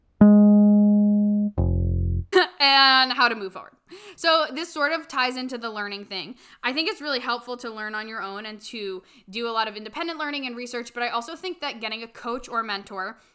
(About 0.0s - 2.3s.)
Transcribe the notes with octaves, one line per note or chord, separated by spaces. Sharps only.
G#3
F1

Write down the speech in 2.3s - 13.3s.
and how to move forward. So, this sort of ties into the learning thing. I think it's really helpful to learn on your own and to do a lot of independent learning and research, but I also think that getting a coach or mentor,